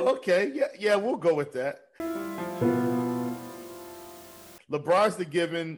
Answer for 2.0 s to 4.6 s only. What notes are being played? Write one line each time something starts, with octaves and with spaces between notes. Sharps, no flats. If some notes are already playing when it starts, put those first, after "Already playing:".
Already playing: E4 F4
G3
F3
B2 B3 F4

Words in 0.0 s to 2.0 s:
Well, okay, yeah, yeah, we'll go with that.